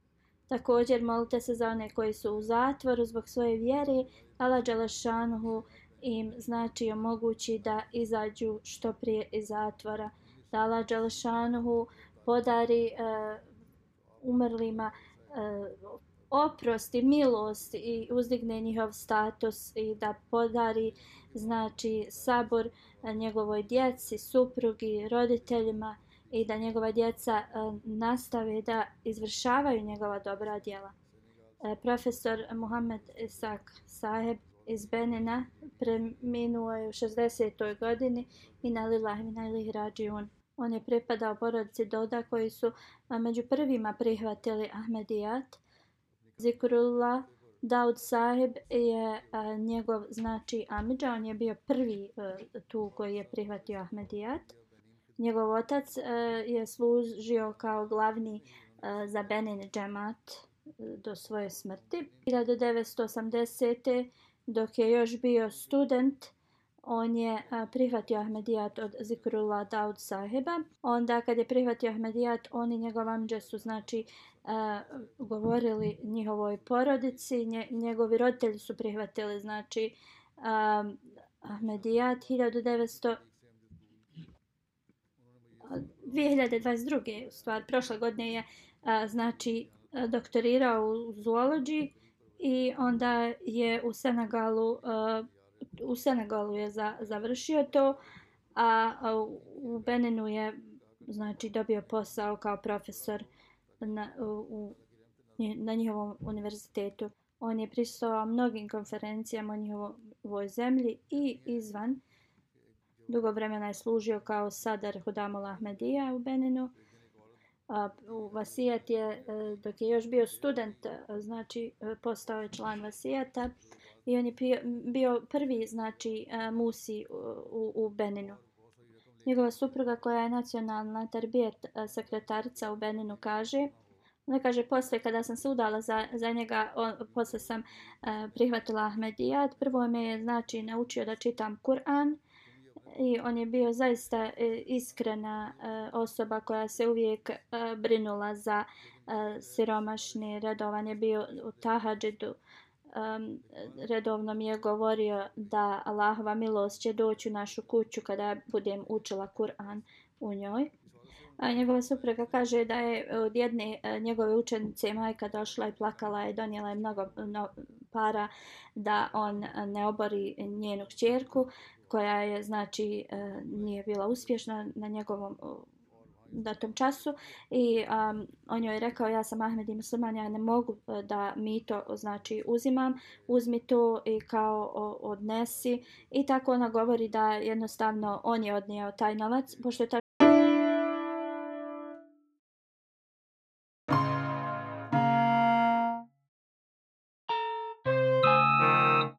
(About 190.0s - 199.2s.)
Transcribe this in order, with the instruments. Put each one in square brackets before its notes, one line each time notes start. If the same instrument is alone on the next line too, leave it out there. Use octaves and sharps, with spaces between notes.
[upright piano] D4 E4
[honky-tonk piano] A1 C#3 C6
[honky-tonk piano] C#3 [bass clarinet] A#3
[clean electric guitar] A4 A#5
[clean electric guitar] C3 [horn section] C5
[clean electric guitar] C#3 A3 G#5 [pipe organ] D#6 E6
[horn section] D#3 F3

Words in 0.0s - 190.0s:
Također molite se za one koji su u zatvoru zbog svoje vjere, Allah Đelešanuhu im znači omogući da izađu što prije iz zatvora. Da Allah Đelešanuhu podari e, umrlima e, oprost i milost i uzdigne njihov status i da podari znači sabor e, njegovoj djeci, suprugi, roditeljima i da njegova djeca e, nastave da izvršavaju njegova dobra djela. E, profesor Muhammed Isak Saheb iz Benina preminuo je u 60. godini i na lillahi min ilih rađiun. On je pripadao porodici Doda koji su e, među prvima prihvatili Ahmedijat. Zikrullah Daud Saheb je njegov znači Amidža, on je bio prvi tu koji je prihvatio Ahmedijat. Njegov otac uh, je služio kao glavni uh, za Benin džemat uh, do svoje smrti. 1980. dok je još bio student, on je uh, prihvatio Ahmedijat od Zikrullah Daud Saheba. Onda kad je prihvatio Ahmedijat, on i njegov amđe su znači uh, govorili njihovoj porodici. Nje, njegovi roditelji su prihvatili znači uh, Ahmedijat 1900 2022. stvar, prošle godine je a, znači doktorirao u zoologiji i onda je u Senegalu a, u Senegalu je za, završio to a, a u Beninu je znači dobio posao kao profesor na, u, na njihovom univerzitetu. On je prisustvovao mnogim konferencijama o njihovoj zemlji i izvan dugo vremena je služio kao sadar Hudamul Ahmedija u Beninu. A, u Vasijet je, e, dok je još bio student, e, znači e, postao je član Vasijeta i on je bio prvi, znači, musi u, u Beninu. Njegova supruga koja je nacionalna tarbijet sekretarica u Beninu kaže Ona kaže, poslije kada sam se udala za, za njega, on, poslije sam uh, prihvatila Ahmedijat. Prvo me je, znači, naučio da čitam Kur'an i on je bio zaista e, iskrena e, osoba koja se uvijek e, brinula za uh, siromašni. Redovan je bio u Tahadžidu. Um, redovno mi je govorio da Allahova milost će doći u našu kuću kada budem učila Kur'an u njoj. A njegova supruga kaže da je od jedne njegove učenice majka došla i plakala i donijela je mnogo no, para da on ne obori njenu kćerku koja je znači e, nije bila uspješna na njegovom na tom času i um, on joj je rekao ja sam Ahmed i musliman ja ne mogu e, da mi to znači uzimam. Uzmi to i kao odnesi. I tako ona govori da jednostavno on je odnio taj novac pošto je ta